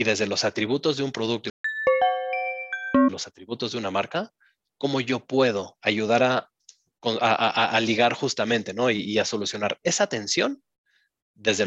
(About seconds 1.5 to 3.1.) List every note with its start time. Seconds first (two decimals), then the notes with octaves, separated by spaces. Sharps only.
1.64 A6
1.87 C5
2.02 F#5
2.33 D7
2.73 G6
2.94 C4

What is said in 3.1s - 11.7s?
y los atributos de una marca, cómo yo puedo ayudar a, a, ligar justamente ¿no? Y, a solucionar esa tensión desde